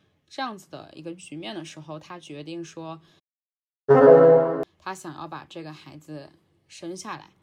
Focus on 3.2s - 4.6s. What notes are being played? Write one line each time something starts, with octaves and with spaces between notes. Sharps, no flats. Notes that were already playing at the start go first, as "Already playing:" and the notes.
C#3
C4
C#3
E3